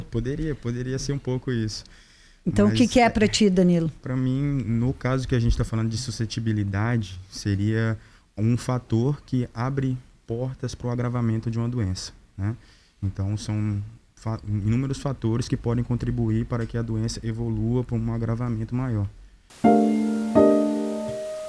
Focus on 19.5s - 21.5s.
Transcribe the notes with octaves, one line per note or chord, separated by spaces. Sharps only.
A3 D4 G4 A#4 F5
A3 D4 G4 A#4 D#5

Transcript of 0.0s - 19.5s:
Poderia, poderia ser um pouco isso. Então, Mas, o que, que é para ti, Danilo? Para mim, no caso que a gente está falando de suscetibilidade, seria um fator que abre portas para o agravamento de uma doença. Né? Então, são fa inúmeros fatores que podem contribuir para que a doença evolua para um agravamento maior.